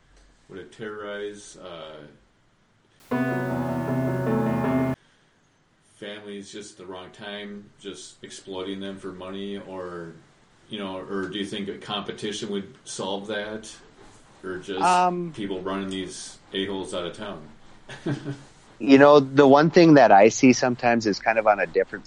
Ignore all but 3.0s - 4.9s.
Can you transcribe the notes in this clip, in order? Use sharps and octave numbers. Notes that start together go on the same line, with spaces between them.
C3 B3
F#3
E2
E2
C3
F#3
E2 A3
E2
C3